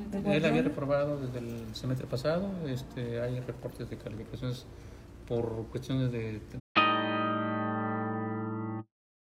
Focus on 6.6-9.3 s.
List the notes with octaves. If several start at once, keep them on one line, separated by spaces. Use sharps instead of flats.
A2 G3 D#4 D#5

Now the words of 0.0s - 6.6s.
Él había reprobado desde el semestre pasado, este, hay reportes de calificaciones por cuestiones de